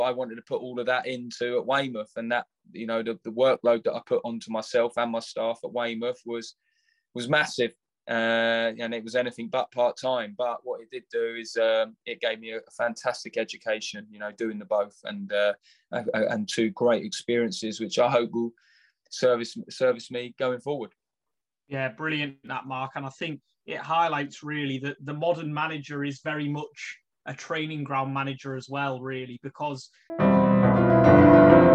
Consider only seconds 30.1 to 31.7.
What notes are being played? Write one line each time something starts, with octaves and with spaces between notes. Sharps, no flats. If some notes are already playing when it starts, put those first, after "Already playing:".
Already playing: E4
E2 B2 G3 C4
C2 B2 B3
F4
E4
G1 G2 F3 B3 D4
E4
F4
E2 C3 F3 C4